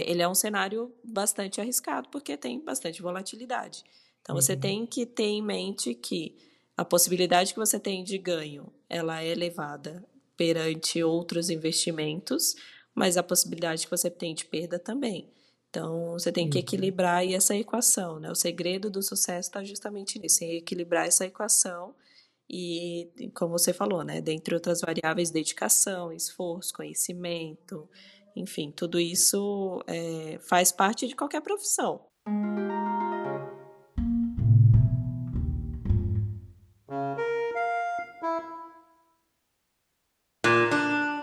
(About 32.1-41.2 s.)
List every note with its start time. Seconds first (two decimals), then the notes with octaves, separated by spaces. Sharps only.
32.26 G#3
32.43 F4
32.57 G4
32.69 A#5
32.86 F4
33.00 F4
33.12 D#5
33.24 C#3
33.98 A#3
34.37 A2 C3
34.74 B2 E3
35.33 A#1 D#2
35.85 F2 G#2
36.89 C#3
37.17 A#4
37.55 F5
38.23 E4
40.44 A#2
40.71 D4